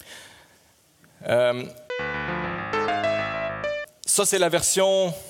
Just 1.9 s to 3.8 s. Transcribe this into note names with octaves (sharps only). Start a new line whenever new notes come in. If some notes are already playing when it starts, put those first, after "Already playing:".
Already playing: B4
D2
D2
F3
G#1
G#1
G#2 A4
G#2 F5
G#1 E5
G#1
G#1
G#1
D5